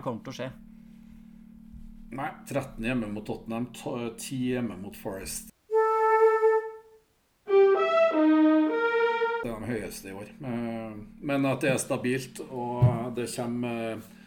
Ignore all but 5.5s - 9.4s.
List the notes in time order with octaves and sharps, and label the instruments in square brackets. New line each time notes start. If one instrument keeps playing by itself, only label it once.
[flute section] A4
[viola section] G4
E5
D#4
A#4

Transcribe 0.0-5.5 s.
kommer til å skje. Nei, 13 hjemme mot Tottenham, 10 hjemme mot Forest.